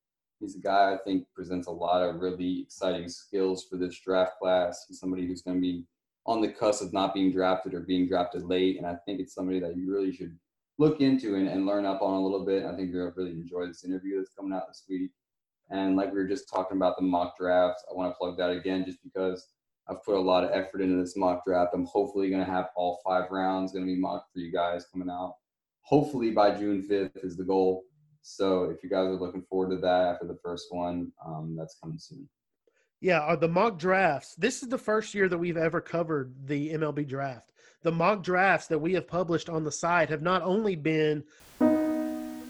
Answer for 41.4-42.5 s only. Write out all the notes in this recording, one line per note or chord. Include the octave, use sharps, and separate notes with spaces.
B3 D#4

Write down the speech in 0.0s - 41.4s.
He's a guy I think presents a lot of really exciting skills for this draft class. He's somebody who's going to be on the cusp of not being drafted or being drafted late. And I think it's somebody that you really should look into and, and learn up on a little bit. I think you're going to really enjoy this interview that's coming out this week. And like we were just talking about the mock drafts, I want to plug that again just because I've put a lot of effort into this mock draft. I'm hopefully going to have all five rounds going to be mocked for you guys coming out. Hopefully by June 5th is the goal. So if you guys are looking forward to that after the first one, um, that's coming soon. Yeah, the mock drafts. This is the first year that we've ever covered the MLB draft. The mock drafts that we have published on the site have not only been